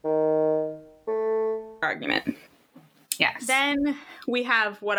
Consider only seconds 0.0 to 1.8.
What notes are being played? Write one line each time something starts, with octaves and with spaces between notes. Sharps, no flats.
D#3
A3